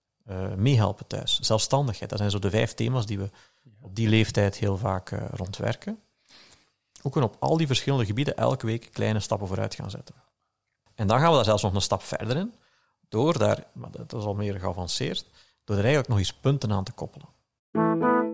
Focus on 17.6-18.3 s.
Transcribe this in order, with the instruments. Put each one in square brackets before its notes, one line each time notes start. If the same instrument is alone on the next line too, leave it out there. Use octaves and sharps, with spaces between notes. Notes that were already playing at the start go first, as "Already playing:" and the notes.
[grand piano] E3 [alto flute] A3
[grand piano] A3 E4 B4 [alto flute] B3